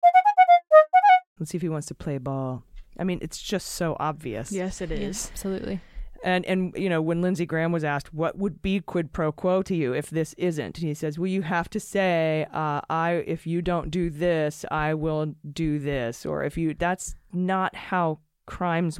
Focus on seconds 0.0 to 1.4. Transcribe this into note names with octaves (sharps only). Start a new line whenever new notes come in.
F5
F#5
G#5
F#5
F5
D#5
F#5
G#5
F#5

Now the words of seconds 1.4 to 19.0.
Let's see if he wants to play ball. I mean, it's just so obvious. Yes, it is. Absolutely. And and you know when Lindsey Graham was asked what would be quid pro quo to you if this isn't, he says, "Well, you have to say, uh, I if you don't do this, I will do this, or if you that's not how crimes